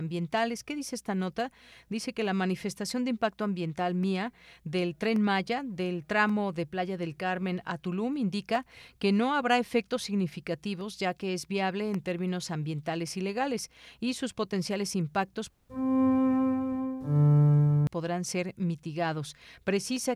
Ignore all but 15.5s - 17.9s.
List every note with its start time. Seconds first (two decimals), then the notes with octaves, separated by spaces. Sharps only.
15.75 C4
17.05 D3